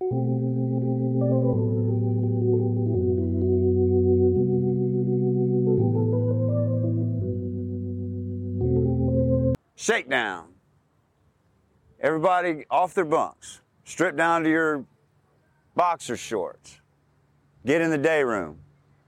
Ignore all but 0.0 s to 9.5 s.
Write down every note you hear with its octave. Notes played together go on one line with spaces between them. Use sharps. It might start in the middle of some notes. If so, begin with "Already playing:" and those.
F#4
B2 A3 C4 G4
G4
D5
C5
B4
A2 F#3 B3 A4
G4
G4
F#4
A4
G4
G4
E4
F#2 F#3 B3 F#4
E4
F#4
C3 G3 B3
F#4
A4
A2 E3 B3 G4
A4
B4
C5
D5
C5
E4
G2 F#3 B3
E2 B2 A3 C4 F#4
A4
G4
C5